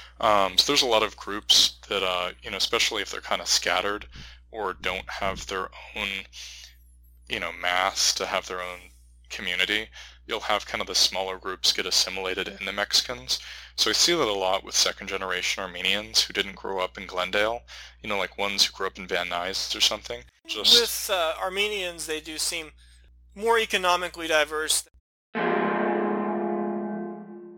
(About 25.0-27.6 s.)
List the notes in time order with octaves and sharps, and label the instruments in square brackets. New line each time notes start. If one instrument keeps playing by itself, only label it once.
[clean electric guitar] F3 G#3 A3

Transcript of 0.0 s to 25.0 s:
Um, so there's a lot of groups that, uh, you know, especially if they're kind of scattered or don't have their own you know mass to have their own community, you'll have kind of the smaller groups get assimilated in the Mexicans. So I see that a lot with second generation Armenians who didn't grow up in Glendale, you know, like ones who grew up in Van Nuys or something. Just... With uh, Armenians, they do seem more economically diverse.